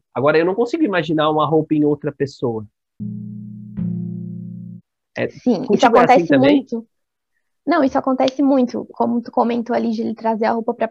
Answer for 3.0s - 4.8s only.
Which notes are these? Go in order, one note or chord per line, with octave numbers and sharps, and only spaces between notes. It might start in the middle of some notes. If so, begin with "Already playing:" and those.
Already playing: A#2 F3 G#3
A#2 F3 G#3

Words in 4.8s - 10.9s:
É, Sim, isso é acontece assim muito. Não, isso acontece muito, como tu comentou ali de ele trazer a roupa para a